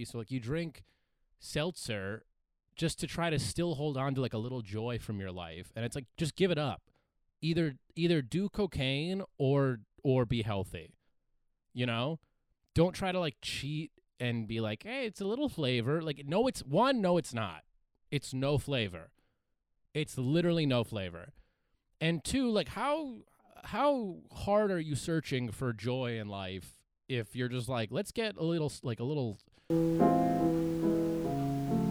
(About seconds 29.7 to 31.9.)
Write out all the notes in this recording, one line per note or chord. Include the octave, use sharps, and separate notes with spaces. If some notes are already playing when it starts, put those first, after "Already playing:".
Already playing: E3
G#3 C4 F4 G#4
E3
G#3 B3 E4
C#3
F3 A3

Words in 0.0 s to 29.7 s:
So like you drink seltzer just to try to still hold on to like a little joy from your life and it's like just give it up. Either either do cocaine or or be healthy. You know? Don't try to like cheat and be like, "Hey, it's a little flavor." Like no it's one, no it's not. It's no flavor. It's literally no flavor. And two, like how how hard are you searching for joy in life if you're just like, let's get a little, like a little,